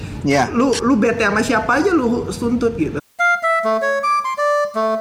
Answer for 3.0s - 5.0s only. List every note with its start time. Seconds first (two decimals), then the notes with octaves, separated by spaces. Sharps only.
3.19 F5
3.43 E5
3.64 A3
3.82 C#5
4.03 D6
4.24 C6
4.38 D5
4.75 A3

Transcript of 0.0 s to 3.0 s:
ya lu lu bete sama siapa aja lu tuntut gitu.